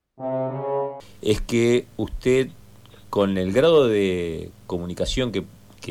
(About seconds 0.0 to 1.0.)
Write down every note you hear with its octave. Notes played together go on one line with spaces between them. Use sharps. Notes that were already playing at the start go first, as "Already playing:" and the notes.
C3
C#3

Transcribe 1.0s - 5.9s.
es que usted, con el grado de comunicación que,